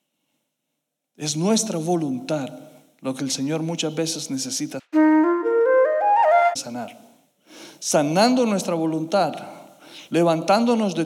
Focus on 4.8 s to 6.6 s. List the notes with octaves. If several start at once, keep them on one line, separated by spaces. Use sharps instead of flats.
D#4
F4
A#4
C5
D#5
G#5
A#5
D#5
F5